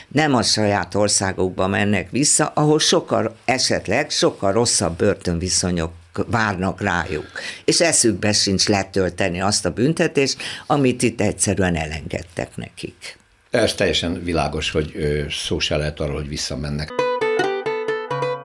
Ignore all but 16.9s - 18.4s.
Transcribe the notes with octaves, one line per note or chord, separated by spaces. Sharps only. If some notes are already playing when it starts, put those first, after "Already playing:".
Already playing: B3
B4
B3 A4
F#4
G4
B3 A4
A4
C#3 B4
B4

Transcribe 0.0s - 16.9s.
nem a saját országukba mennek vissza, ahol sokkal, esetleg sokkal rosszabb börtönviszonyok várnak rájuk. És eszükbe sincs letölteni azt a büntetést, amit itt egyszerűen elengedtek nekik. Ez teljesen világos, hogy szó se lehet arról, hogy visszamennek.